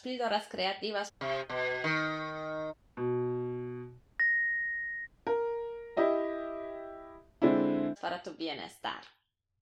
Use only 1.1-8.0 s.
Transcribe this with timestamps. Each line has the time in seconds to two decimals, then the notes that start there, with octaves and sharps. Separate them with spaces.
1.21 C3
1.49 B2
1.84 D#3
2.97 B2
4.20 A#6
5.27 A#4
5.97 E4 G4 D#5 E5
7.42 D3 G#3 C4 D4 E4